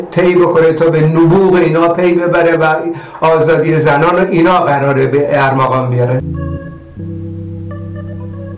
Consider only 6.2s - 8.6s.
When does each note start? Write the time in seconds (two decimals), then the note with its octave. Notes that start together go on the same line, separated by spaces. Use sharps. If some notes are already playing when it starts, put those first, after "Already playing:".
Already playing: E2 C#3 E3
6.34 C#5
6.97 G2 E3
7.71 D5
7.96 D5
8.08 D5
8.20 B4
8.33 C#5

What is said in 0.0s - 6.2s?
طی بکنه تا به نبوغ اینا پی ببره و آزادی زنان رو اینا قراره به ارمغان بیارن.